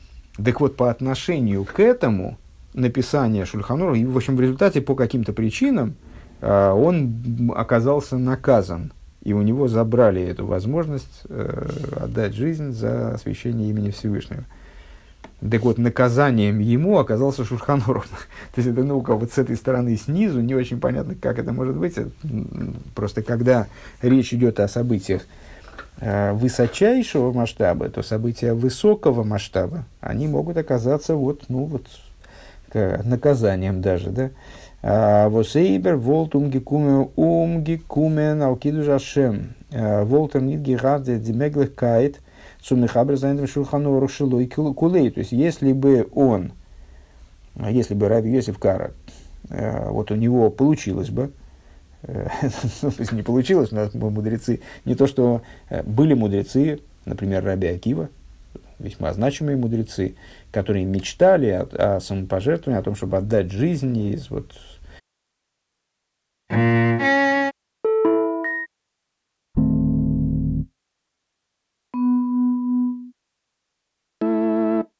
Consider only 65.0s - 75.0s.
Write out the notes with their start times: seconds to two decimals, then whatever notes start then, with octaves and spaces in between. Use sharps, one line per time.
66.51 A#2
67.03 C#4
67.85 A4
68.05 E4
68.44 A#6
69.57 D1 D#3 A3 C4
71.94 B3
74.21 A3 E4